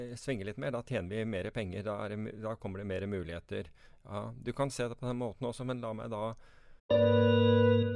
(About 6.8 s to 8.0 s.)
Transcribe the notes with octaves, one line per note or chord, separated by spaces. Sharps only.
G#2 A#3 A#4 B4 D5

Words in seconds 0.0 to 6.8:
Svinger litt mer, da tjener vi mer penger. Da, det, da kommer det mer muligheter. Ja, du kan se det på den måten også, men la meg da